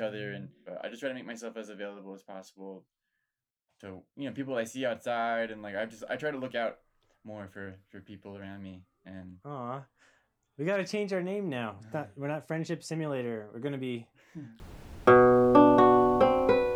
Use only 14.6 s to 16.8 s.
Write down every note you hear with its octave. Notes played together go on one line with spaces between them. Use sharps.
B2
D4
F#4
C4
B4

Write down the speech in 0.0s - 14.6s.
other, and uh, I just try to make myself as available as possible to you know people I see outside, and like I just I try to look out more for for people around me, and Aw. We got to change our name now. Not- we're not Friendship Simulator. We're going to be